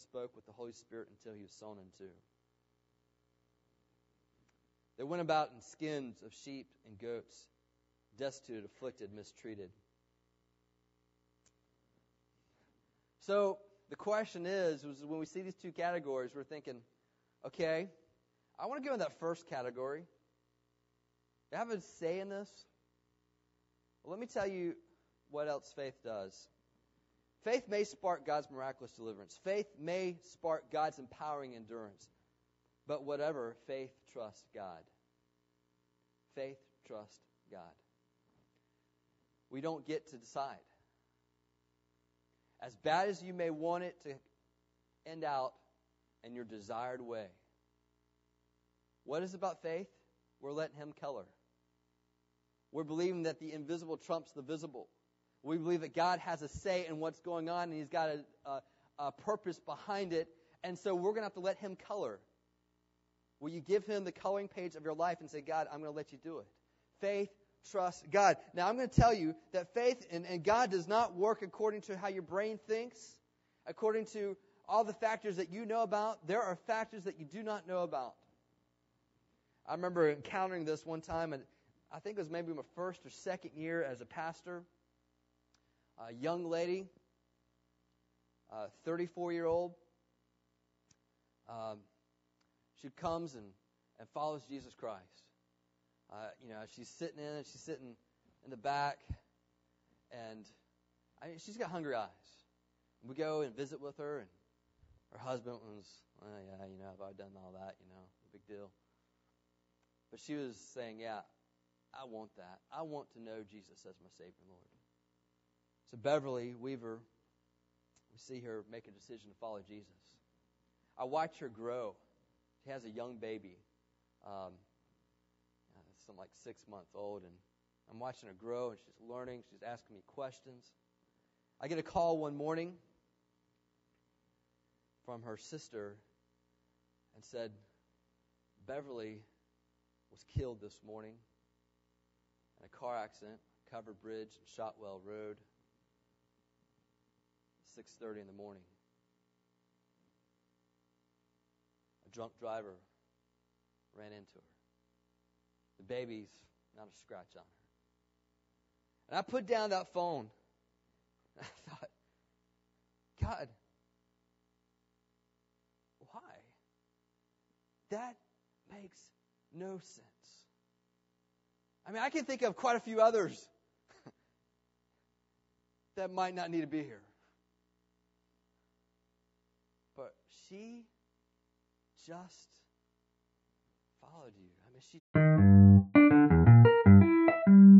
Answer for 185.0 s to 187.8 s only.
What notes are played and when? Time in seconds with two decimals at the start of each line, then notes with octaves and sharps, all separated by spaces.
185.15 D#3
185.38 G2
185.95 D4
186.11 D3
186.30 E2
186.46 A#2
186.65 A#4
186.86 G2
187.01 E4
187.28 E5
187.47 G3